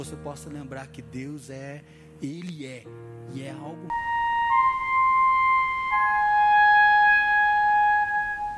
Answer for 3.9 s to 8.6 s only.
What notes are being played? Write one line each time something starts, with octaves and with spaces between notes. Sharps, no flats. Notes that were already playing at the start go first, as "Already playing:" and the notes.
Already playing: A#5
C6
G#5
G#5